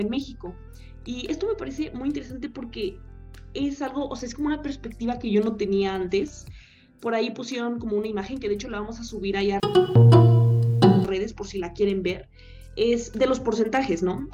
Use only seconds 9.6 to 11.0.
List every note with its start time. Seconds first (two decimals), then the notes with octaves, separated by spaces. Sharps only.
9.63 G#4
9.75 F#4
9.95 A#2
10.12 E4 F4
10.82 D3 F#3 G3